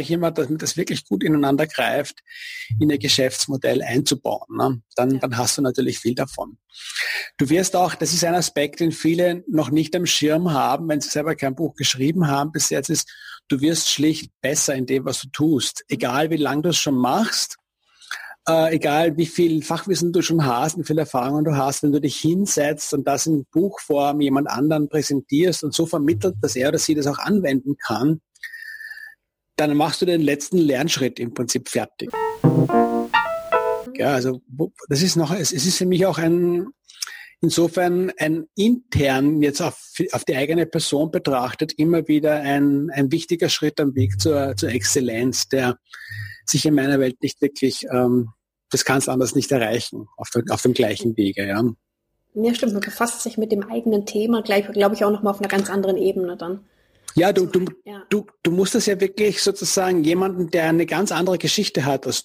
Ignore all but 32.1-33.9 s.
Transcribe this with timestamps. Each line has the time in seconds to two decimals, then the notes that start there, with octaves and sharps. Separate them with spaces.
32.14 A4 A#5
32.44 C3 D#3 E3
32.69 A#3 D4 F4
33.14 A5 A#5 D6 F6
33.25 E5
33.52 A4 B4 E5